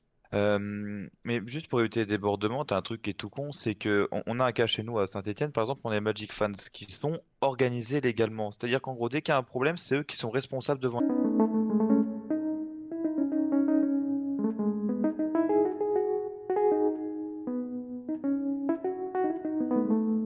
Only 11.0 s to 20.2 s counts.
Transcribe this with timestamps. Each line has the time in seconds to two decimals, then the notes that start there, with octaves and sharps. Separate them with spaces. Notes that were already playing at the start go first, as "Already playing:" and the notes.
Already playing: C#4 D#4
11.10 B3
11.25 A3
11.39 A3
11.54 A3
11.70 G#3
11.80 A3
11.90 C#4
12.30 D#4
12.92 E4
13.05 D#4
13.18 C#4
13.32 D#4
13.52 C#4
13.68 D#4
13.83 C#4
14.39 G#3
14.44 A3
14.59 G#3
14.89 B3
15.04 D#4
15.19 D#4
15.35 E4
15.49 G#4
15.65 F#4
15.81 G#4
15.96 F#4
16.50 F#4
16.56 G#4
16.72 D#4
17.47 B3
18.09 D#4
18.24 C#4
18.69 E4
18.84 F#4
19.15 F#4
19.24 D#4
19.30 E4
19.45 D#4
19.60 B3
19.71 B3
19.76 A3
19.85 G#3
19.90 A3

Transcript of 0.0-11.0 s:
Euh, mais juste pour éviter les débordements, t'as un truc qui est tout con, c'est que on, a un cas chez nous à Saint-Etienne, par exemple, on a les Magic Fans qui sont organisés légalement. C'est-à-dire qu'en gros, dès qu'il y a un problème, c'est eux qui sont responsables devant